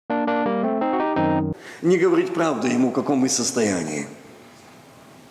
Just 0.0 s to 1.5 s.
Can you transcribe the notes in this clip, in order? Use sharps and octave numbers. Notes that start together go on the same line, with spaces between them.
A#3 D4
A#3 D4
G3 A#3
A3 C4
C4 D#4
F#4
D#4 G4
F#2 D#3 C4 D#4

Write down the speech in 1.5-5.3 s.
Не говорить правду Ему, в каком мы состоянии.